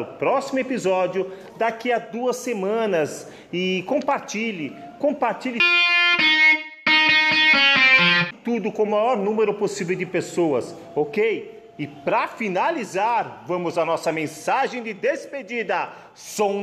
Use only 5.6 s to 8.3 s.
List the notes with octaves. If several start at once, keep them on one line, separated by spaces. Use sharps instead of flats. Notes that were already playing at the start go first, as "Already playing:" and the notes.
Already playing: F4
D#4
D#4
D#4
D#4
C#4
C4
F3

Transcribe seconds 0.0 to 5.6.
o próximo episódio daqui a duas semanas. E compartilhe, compartilhe